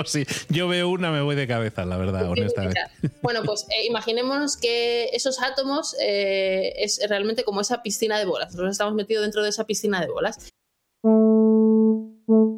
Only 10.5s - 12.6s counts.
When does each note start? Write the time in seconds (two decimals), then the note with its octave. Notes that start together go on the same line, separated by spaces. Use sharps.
11.04 A3
12.28 A3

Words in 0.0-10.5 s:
Si yo veo una, me voy de cabeza, la verdad, honestamente. Bueno, pues eh, imaginémonos que esos átomos eh, es realmente como esa piscina de bolas. Nosotros estamos metidos dentro de esa piscina de bolas.